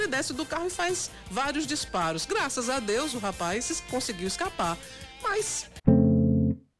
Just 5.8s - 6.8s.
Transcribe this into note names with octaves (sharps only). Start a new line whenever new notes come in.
F2 C#3 A3 C4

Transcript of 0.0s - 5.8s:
ele desce do carro e faz vários disparos. Graças a Deus, o rapaz conseguiu escapar mas